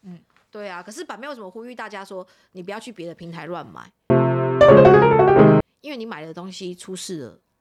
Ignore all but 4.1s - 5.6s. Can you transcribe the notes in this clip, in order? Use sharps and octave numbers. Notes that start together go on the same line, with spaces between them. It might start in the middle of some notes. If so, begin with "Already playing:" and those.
Already playing: C3 F3 A3
D5
C#3 F3 G#3 C#5
C5
F#4
G#4
A#4
A4
F#4
G4
C3 D#3 G#3